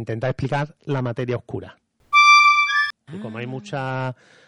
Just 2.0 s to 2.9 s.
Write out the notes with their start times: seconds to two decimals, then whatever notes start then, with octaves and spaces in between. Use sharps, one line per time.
2.13 D6
2.43 D6
2.68 G#6
2.74 A6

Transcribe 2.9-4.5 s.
Y como hay mucha